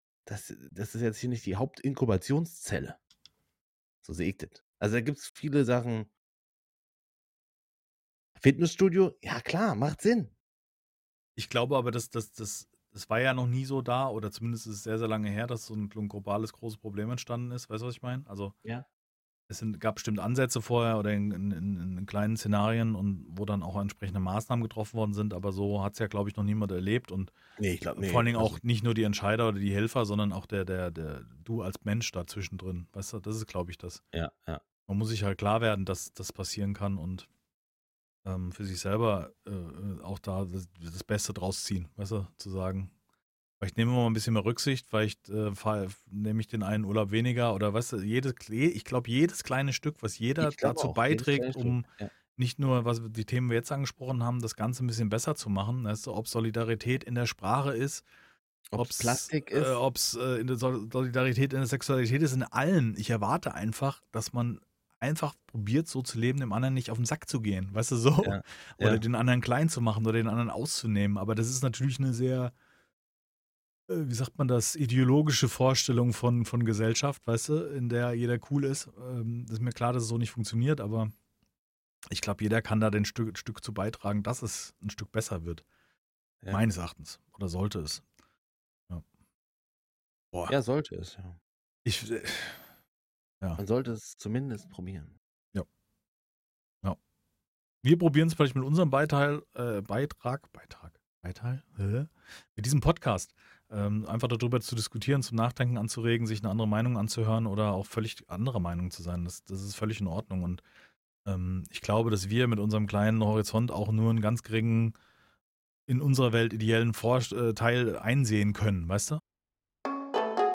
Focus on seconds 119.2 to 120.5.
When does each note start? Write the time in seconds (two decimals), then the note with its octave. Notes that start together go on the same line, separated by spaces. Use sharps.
119.85 C#4
120.14 A3 A4 B4
120.37 F#4 G#4